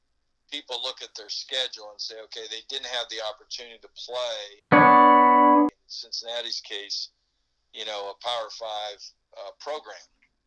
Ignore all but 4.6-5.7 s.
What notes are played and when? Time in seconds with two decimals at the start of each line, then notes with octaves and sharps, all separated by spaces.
4.72 B3 D4 C#5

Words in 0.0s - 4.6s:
People look at their schedule and say, okay, they didn't have the opportunity to play.